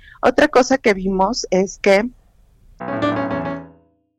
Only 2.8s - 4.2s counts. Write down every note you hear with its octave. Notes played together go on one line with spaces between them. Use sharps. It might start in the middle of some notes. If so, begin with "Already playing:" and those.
Already playing: B1
C#4
A2
D4
B1 C#4
E2 C#4
C#4